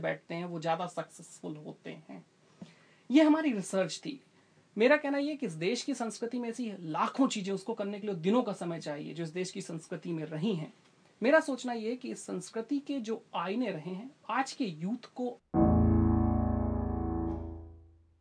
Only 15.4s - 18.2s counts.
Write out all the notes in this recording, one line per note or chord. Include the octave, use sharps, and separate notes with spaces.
A1 E2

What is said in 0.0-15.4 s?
बैठते हैं, वो ज़्यादा सक्सेसफुल होते हैं। ये हमारी रिसर्च थी। मेरा कहना यह कि इस देश की संस्कृति में ऐसी लाखों चीज़ें, उसको करने के लिए दिनों का समय चाहिए, जो इस देश की संस्कृति में रही हैं। मेरा सोचना यह कि इस संस्कृति के जो आईने रहे हैं, आज के यूथ को,